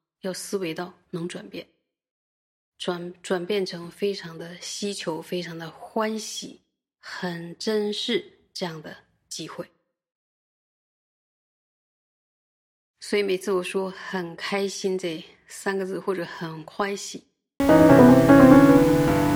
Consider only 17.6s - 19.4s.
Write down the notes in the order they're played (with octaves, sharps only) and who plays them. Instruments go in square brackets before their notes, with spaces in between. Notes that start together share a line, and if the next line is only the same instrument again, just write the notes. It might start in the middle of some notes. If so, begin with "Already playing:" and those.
Already playing: [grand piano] C#4
[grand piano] E3 [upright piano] D#4
[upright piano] D#4
[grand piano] C3 [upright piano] C#4
[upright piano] B3
[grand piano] E3 [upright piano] C4
[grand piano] E3 [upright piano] C#4
[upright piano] C4
[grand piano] D3 [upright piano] C#4
[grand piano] B3
D3
G2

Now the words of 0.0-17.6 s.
要思维到能转变，转转变成非常的希求、非常的欢喜、很珍视这样的机会。所以每次我说很开心这三个字，或者很欢喜，